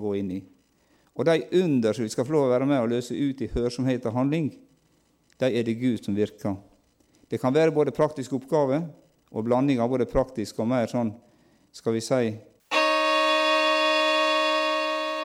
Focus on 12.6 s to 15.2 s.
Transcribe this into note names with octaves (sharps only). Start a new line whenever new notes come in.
D#4 C#5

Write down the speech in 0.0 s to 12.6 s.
å gå inn i. Og de under som vi skal få lov å være med og løse ut i hørsomhet og handling, de er det Gud som virker. Det kan være både praktisk oppgave og blanding av både praktisk og mer sånn, skal vi si,